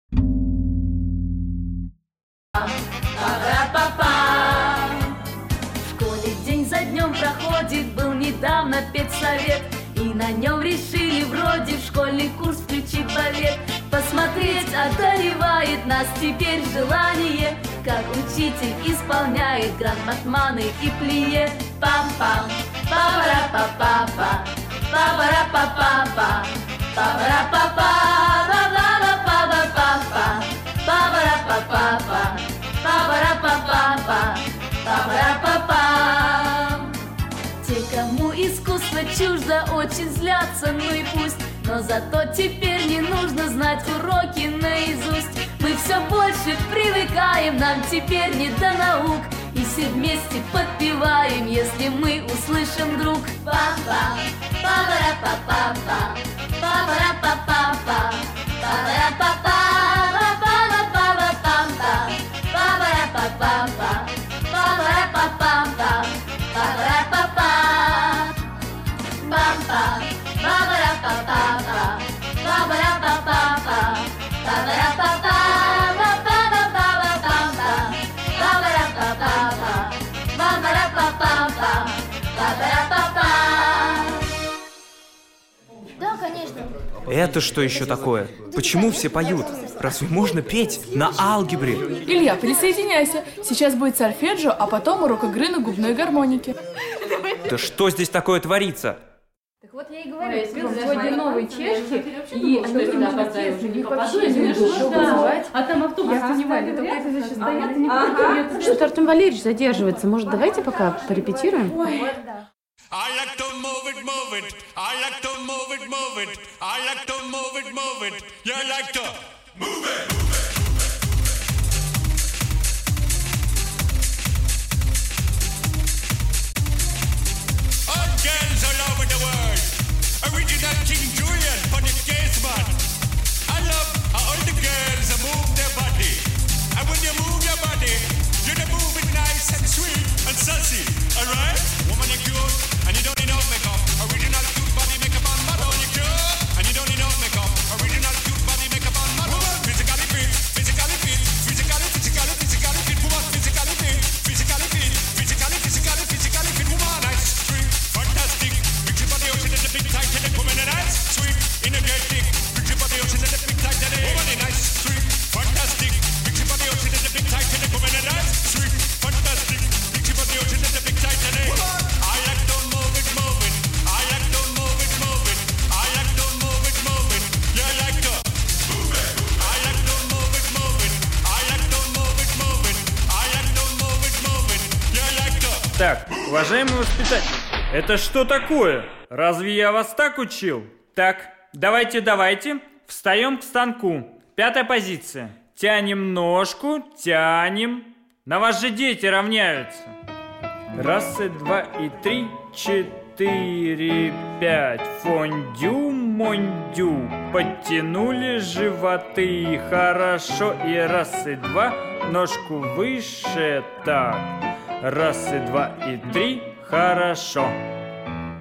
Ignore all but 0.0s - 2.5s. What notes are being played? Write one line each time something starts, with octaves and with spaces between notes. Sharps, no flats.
G1 F2